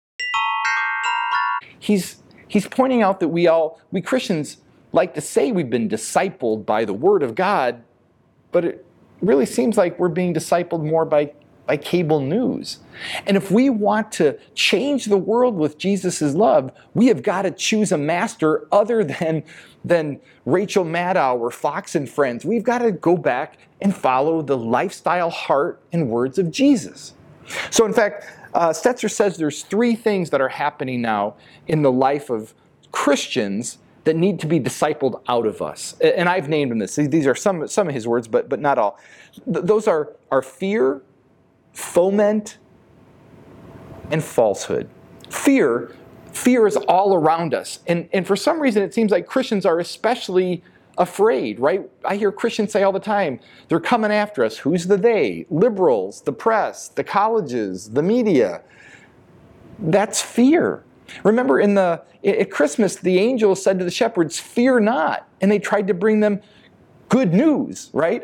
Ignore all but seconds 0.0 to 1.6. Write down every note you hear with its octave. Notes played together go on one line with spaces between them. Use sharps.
B6 F7
A5 A#5 C#6 E6 D#7 G7
F6 G6 A#6 C7 C#7 E7
D6
A#5 B5 F6 E7 F7
B5 C#6 F6 F#6 A6